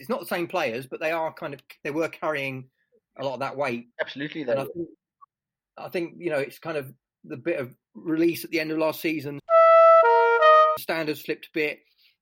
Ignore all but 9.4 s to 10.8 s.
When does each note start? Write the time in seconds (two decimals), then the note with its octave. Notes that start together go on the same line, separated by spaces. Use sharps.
9.51 E5
10.03 A#4
10.40 D#5